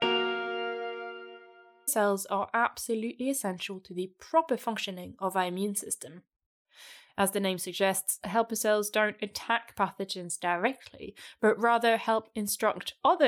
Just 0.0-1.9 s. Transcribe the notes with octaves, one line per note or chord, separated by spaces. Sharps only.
A#3 F#4 A#4 F5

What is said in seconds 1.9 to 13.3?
cells are absolutely essential to the proper functioning of our immune system. As the name suggests, helper cells don't attack pathogens directly, but rather help instruct other